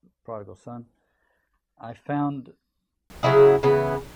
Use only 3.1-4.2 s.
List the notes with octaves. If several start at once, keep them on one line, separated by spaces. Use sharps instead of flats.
C#3 F#3 E4 G#4
C#3 E3 B3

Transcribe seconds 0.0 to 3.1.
Prodigal Son, I found